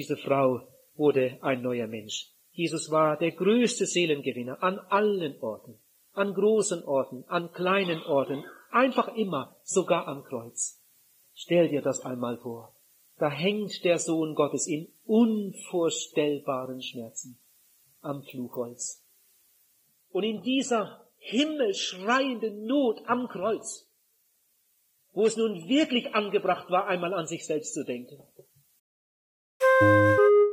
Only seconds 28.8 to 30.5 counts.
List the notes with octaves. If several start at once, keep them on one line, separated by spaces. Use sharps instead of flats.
C5
G#2
G#4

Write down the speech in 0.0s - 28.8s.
diese Frau wurde ein neuer Mensch. Jesus war der größte Seelengewinner an allen Orten, an großen Orten, an kleinen Orten, einfach immer, sogar am Kreuz. Stell dir das einmal vor. Da hängt der Sohn Gottes in unvorstellbaren Schmerzen am Fluchholz. Und in dieser himmelschreienden Not am Kreuz, wo es nun wirklich angebracht war, einmal an sich selbst zu denken,